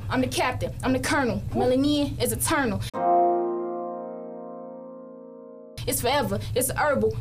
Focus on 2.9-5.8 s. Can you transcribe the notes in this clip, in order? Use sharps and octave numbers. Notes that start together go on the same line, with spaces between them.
F3 A#3 C4 D#4